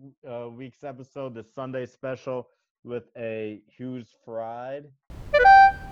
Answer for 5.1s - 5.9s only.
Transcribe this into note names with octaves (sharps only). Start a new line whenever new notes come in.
D5
B4
G5